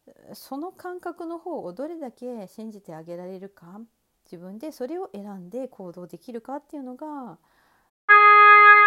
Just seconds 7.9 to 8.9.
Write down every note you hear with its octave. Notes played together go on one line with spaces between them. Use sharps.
G#4